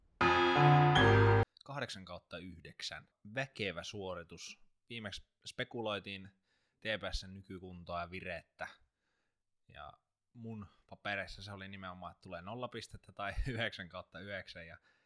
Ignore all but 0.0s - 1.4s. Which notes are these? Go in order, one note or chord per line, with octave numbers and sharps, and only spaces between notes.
F2 G#5
D3
G#1 G4 A#4 G#6 G7